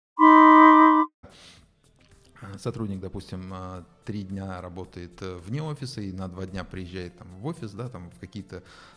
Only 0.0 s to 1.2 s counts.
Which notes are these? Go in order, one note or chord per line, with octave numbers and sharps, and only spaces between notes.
D#4 B5 C6 D6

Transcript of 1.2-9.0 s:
э, сотрудник, допустим, э, три дня работает вне офиса и на два дня приезжает там, в офис, да, там в какие-то